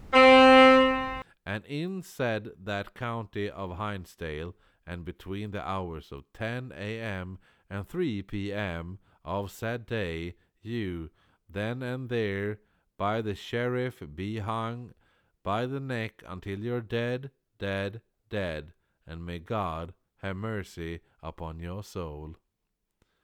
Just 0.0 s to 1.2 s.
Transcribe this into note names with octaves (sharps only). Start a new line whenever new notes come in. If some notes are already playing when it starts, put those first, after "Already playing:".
C4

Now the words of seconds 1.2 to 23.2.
and in said that county of Hinesdale, and between the hours of 10 a.m. and 3 p.m. of said day, you, then and there, by the sheriff be hung by the neck until you're dead, dead, dead, and may God have mercy upon your soul.